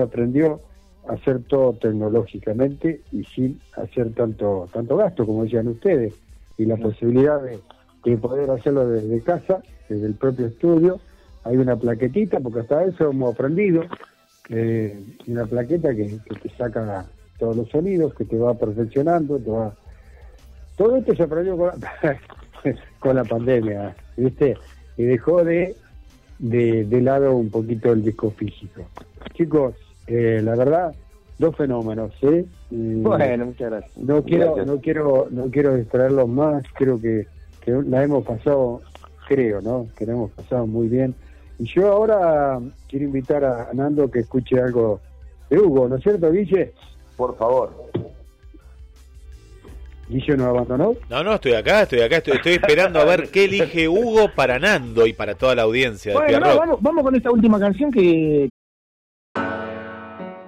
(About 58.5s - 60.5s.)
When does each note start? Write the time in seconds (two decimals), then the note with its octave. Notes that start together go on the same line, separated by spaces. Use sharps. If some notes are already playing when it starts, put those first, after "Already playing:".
59.35 F#2 A2 F#3 E6 F#6
60.19 F#3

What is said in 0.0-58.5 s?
aprendió a hacer todo tecnológicamente y sin hacer tanto tanto gasto, como decían ustedes, y la posibilidad de, de poder hacerlo desde casa, desde el propio estudio. Hay una plaquetita, porque hasta eso hemos aprendido, eh, una plaqueta que, que te saca todos los sonidos, que te va perfeccionando, te va... Todo esto se aprendió con la, con la pandemia, ¿viste? Y dejó de de, de lado un poquito el disco físico. Chicos, eh, la verdad, dos fenómenos, ¿eh? Mm, bueno, muchas gracias. no quiero, Gracias. no quiero, no quiero distraerlos más, creo que, que la hemos pasado, creo, ¿no? Que la hemos pasado muy bien. Y yo ahora quiero invitar a Nando que escuche algo de Hugo, ¿no es cierto, Guille? Por favor. Guille nos abandonó. No, no, estoy acá, estoy acá, estoy, estoy esperando a ver qué elige Hugo para Nando y para toda la audiencia de Bueno, no, Pierrot. vamos, vamos con esta última canción que,